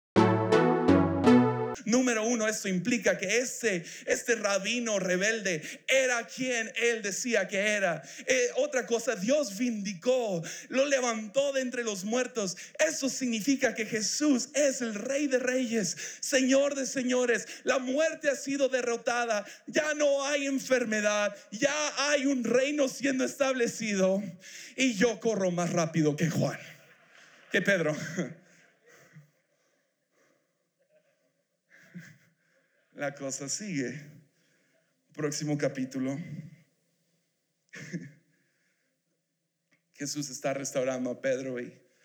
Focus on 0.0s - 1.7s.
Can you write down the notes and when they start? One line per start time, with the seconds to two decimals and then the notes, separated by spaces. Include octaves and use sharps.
0.16 A2 F#3 A3 E4 A4
0.52 E3 B3 F#4 A4
0.88 F#2 E3 C#4
1.24 B2 B3 A4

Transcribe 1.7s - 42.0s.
Número uno, esto implica que este, este rabino rebelde era quien él decía que era. Eh, otra cosa, Dios vindicó, lo levantó de entre los muertos. Eso significa que Jesús es el rey de reyes, Señor de señores. La muerte ha sido derrotada. Ya no hay enfermedad. Ya hay un reino siendo establecido. Y yo corro más rápido que Juan que Pedro. La cosa sigue. Próximo capítulo. Jesús está restaurando a Pedro y